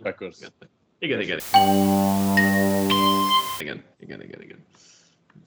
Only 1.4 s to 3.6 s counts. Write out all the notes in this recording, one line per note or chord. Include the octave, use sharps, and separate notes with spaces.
G2 G5 F#7
A#6
C6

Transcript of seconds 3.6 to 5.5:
igen, igen, igen, igen.